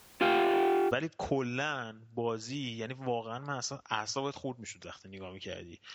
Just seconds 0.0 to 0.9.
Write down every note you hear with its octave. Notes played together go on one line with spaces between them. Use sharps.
F4 G4 F5 G5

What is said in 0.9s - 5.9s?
ولی کلا بازی یعنی واقعا من اصلا اعصابت خورد می‌شد وقتی نگاه می‌کردی.